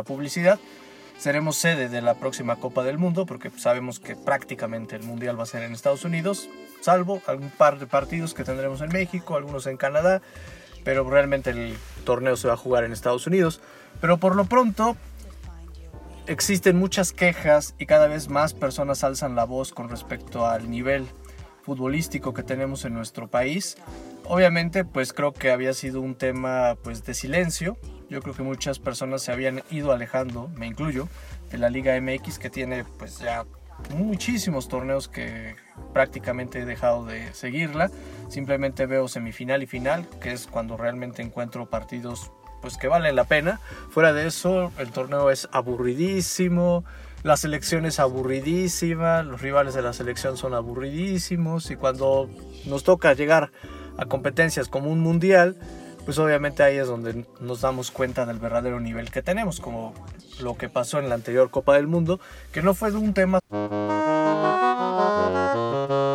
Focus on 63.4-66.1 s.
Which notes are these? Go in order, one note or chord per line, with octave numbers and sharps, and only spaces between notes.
G#2
G#2
D#4
D#3
G#3
F#4
B3
F#3
G#3
F#2
C#4
A#2
C#3
C#3